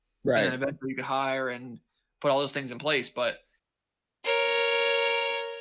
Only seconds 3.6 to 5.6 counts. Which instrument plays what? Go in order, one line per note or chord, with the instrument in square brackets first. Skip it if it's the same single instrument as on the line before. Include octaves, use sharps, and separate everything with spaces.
[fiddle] A#4 C#5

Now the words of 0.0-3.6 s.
And Right. then eventually you could hire and put all those things in place. But